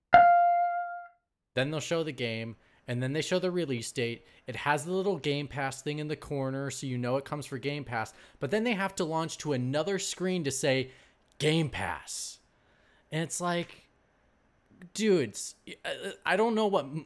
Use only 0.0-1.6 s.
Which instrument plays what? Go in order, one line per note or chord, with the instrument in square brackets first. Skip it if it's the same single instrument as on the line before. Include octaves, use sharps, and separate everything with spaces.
[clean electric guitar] F5